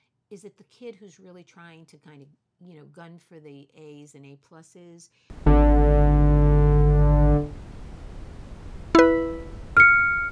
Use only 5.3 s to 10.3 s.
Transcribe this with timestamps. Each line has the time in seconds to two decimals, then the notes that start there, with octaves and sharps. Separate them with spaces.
5.46 G#1 D3
8.95 E4 B4
9.77 F6 C#7